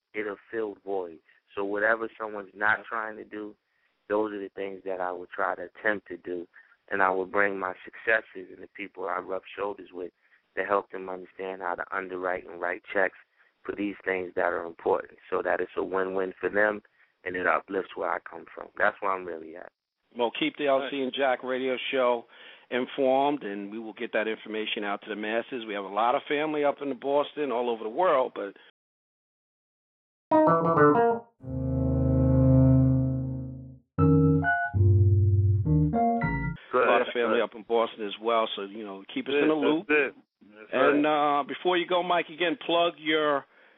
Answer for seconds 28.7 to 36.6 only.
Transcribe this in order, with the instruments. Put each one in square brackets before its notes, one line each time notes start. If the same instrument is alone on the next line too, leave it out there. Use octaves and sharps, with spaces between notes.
[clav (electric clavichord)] D#4
E3
E3
D3
A#3
[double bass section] D#2 C3
[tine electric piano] F2 D#3 C#4 A#4 E6
F5 G#5 F#6
E2 G2 A#2
D#2 D#3 D4
A#3 C#5 F5
A1 C#3 E3 A#5 F6 B6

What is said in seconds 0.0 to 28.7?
it'll fill voids. So whatever someone's not trying to do, those are the things that I would try to attempt to do, and I will bring my successes and the people I rub shoulders with to help them understand how to underwrite and write checks for these things that are important, so that it's a win-win for them and it uplifts where I come from. That's where I'm really at. Well, keep the LC and Jack radio show informed, and we will get that information out to the masses. We have a lot of family up in Boston, all over the world, but